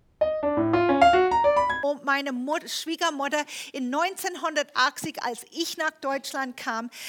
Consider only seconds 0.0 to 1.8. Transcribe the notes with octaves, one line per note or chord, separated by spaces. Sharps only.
D#5
D4
A2
F4
C#4
F5
F#4
A#5
D5
B5
G#6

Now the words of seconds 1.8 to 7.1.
meine Mutter, Schwiegermutter in 1980, als ich nach Deutschland kam,